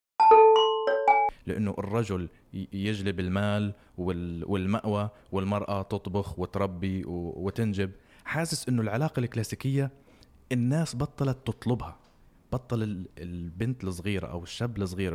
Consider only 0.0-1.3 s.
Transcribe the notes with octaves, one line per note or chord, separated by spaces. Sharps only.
A5
A4
C6
C#5
G#5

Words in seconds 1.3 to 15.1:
لأنه الرجل يجلب المال وال- والمأوى والمرأة تطبخ وتربي وتنجب. حاسس إنه العلاقة الكلاسيكية الناس بطلت تطلبها. بطل ال- البنت الصغيرة أو الشاب الصغير